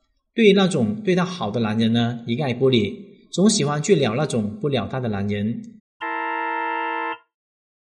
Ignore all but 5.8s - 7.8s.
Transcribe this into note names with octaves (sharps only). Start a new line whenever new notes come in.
E4 A#4 A5 A#5 C6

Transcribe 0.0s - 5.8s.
对于那种对他好的男人呢，一概不理，总喜欢去撩那种不撩他的男人，